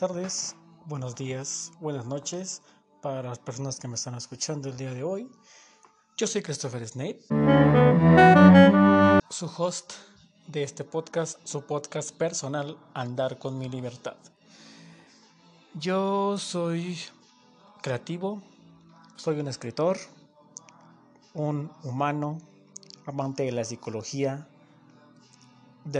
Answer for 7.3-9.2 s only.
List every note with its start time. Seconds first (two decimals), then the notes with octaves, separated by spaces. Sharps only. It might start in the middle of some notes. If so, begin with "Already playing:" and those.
Already playing: D2 D3
7.47 C#4
7.73 B3
7.97 E2 E3
8.17 F#4
8.35 F#2 F#3 D4
8.54 C#4
8.73 G2 G3 D4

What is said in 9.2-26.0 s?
su host de este podcast, su podcast personal Andar con mi libertad. Yo soy creativo, soy un escritor, un humano, amante de la psicología, de